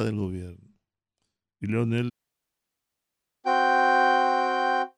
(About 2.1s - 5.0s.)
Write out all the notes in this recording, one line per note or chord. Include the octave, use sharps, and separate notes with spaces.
C4 F#4 G5 G6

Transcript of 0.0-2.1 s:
del gobierno. Y Leonel